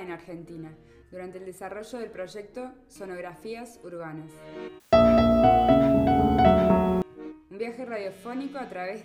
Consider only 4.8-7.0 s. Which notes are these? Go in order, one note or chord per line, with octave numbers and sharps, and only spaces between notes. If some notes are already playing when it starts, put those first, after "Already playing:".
A#1 E5
A#1 E5
A#2 F#5
C#3 E5
E1
F#5
D2
F#5
F#3 E5
F#3